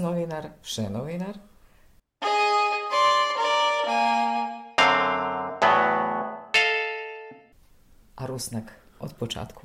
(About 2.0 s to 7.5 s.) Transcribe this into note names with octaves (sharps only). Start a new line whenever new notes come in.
G#4 D#5
D5 C6
A#4 D5
A#3 G#5
F#2 D3 C4 F5
E2 A2 F#3 B3
A4 D#5 F5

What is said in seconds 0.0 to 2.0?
novinar, vše novinar